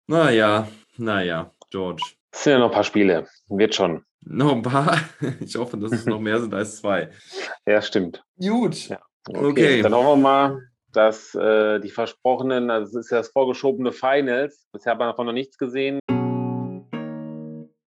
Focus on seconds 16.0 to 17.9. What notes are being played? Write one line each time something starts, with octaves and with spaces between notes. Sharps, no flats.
B2 F#3 C#4 G#4
D#3 A#3 D#4 A#4 C#5